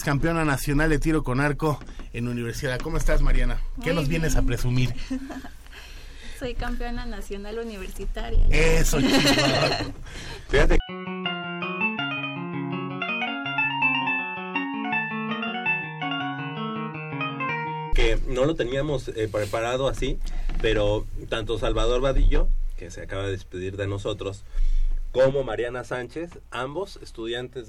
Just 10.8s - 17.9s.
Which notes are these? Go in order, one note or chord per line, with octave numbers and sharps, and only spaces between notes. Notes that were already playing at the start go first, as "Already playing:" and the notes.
Already playing: F#5
F#3
F#3
F3 F5
F3
F#3 D#5
A3 A5
C#3 F5
D#5
C#3
D#5
F3
C#3
F#3
F#3
F5
A#3 D#5
F#5
C#4 F5
C#3 F5
A5
C#3
A#5
C4 A5
A#5
F#3
A5
F#3
F#3
C#4 A#5
A3
F#5
D#3 A5
A3
A#3 D#5
F#3 F5
F#5
D#3 A5
D#3
C#4 F#5
F5
C#3 F#5
D#3
A3
D#3
D#3
C#3
D#5
A#3
C5
D#3 A#4
D#3